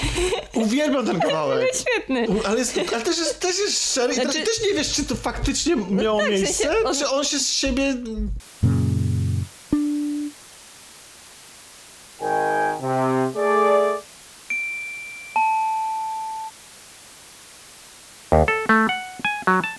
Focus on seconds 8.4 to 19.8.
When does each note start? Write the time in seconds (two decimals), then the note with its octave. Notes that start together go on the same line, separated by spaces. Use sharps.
8.63 F#2 A#2 C#3
9.73 D4
12.21 G#1 D#3 G5 G#5
12.81 C3
13.35 A3 G#4 D5
14.50 D7
15.36 A5
18.32 D#2
18.48 A4
18.69 A3
18.89 F#5
19.25 G#5
19.47 F#3
19.64 A5